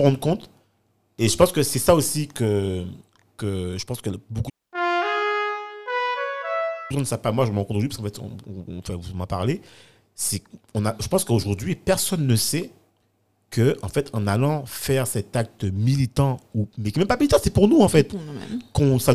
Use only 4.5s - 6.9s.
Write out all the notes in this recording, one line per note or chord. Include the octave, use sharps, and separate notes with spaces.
F4
G#4
B4
C#5
E5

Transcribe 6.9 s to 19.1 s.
de gens ne savent pas. Moi, je me rends compte aujourd'hui parce qu'en fait, on, on- enfin, vous m'en parlez. C'est, on a, je pense qu'aujourd'hui, personne ne sait que, en fait, en allant faire cet acte militant, ou, mais qui n'est même pas militant, c'est pour nous, en fait qu'on ça